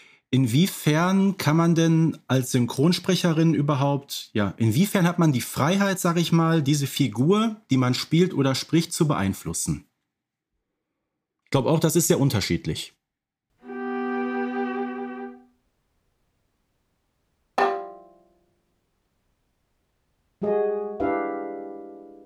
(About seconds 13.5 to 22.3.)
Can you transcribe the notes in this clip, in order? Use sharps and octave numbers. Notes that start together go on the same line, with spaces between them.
B3 G4
F3 G3 E4
G3 G#3 F#4 G#4 D#5
D4 E4 G4 B4 E5 F5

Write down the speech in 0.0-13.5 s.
Inwiefern kann man denn als Synchronsprecherin überhaupt, ja, inwiefern hat man die Freiheit, sag ich mal, diese Figur, die man spielt oder spricht, zu beeinflussen? Ich glaube auch, das ist sehr unterschiedlich.